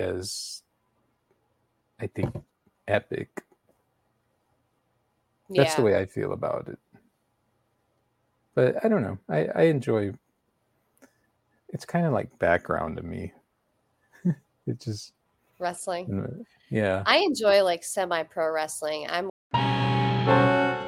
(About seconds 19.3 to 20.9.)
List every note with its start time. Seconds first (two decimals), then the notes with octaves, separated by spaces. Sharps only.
19.54 B1 G3 C#4 A#5
20.27 C#4 F#4 A4 C5 A5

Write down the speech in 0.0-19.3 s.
as i think epic that's the way I feel about it. But I don't know. I, I enjoy it's kind of like background to me. it just Wrestling. yeah. I enjoy like semi pro wrestling. I'm